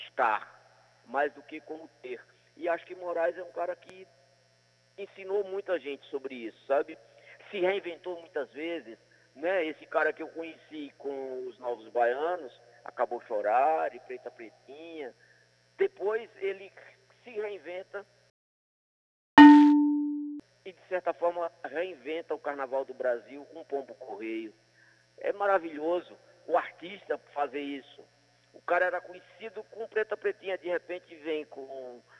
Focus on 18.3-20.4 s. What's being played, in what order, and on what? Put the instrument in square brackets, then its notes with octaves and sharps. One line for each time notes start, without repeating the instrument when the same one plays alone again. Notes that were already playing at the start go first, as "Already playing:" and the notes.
[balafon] D4